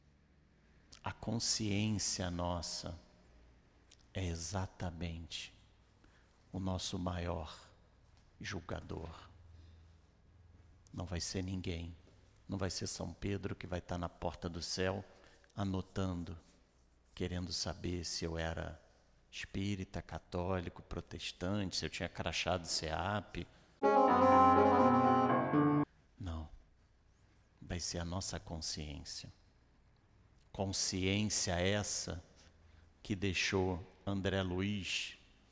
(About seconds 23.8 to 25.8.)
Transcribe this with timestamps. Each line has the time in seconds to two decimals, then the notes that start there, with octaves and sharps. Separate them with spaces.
23.83 G#3 C#4
23.95 C4
24.07 F#2 B3
24.20 C4
24.32 F#2
24.56 G#3 C#4
24.64 C4
24.70 B3
24.77 B2 C4
24.92 C4
25.04 F#4
25.29 F#1
25.53 D3